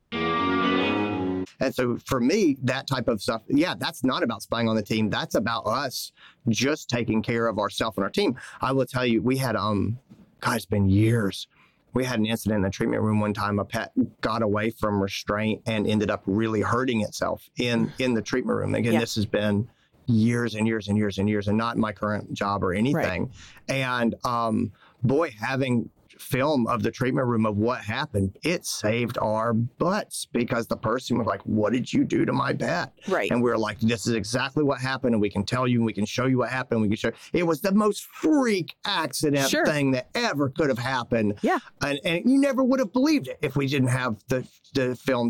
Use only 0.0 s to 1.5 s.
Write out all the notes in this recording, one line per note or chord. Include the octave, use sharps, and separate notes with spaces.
E2 A#3
F#2
F#2 B3
G#2 C#4
G#2
F#2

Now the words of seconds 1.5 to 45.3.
And so for me, that type of stuff, yeah, that's not about spying on the team. That's about us just taking care of ourselves and our team. I will tell you, we had, um, God, it's been years. We had an incident in the treatment room one time. A pet got away from restraint and ended up really hurting itself in in the treatment room. Again, Yeah. this has been years and years and years and years, and not my current job or anything. And um, boy, having film of the treatment room of what happened, it saved our butts because the person was like, "What did you do to my pet?" Right. And we were like, this is exactly what happened. And we can tell you, and we can show you what happened. We can show it was the most freak accident Sure. thing that ever could have happened. Yeah. And, and you never would have believed it if we didn't have the, the film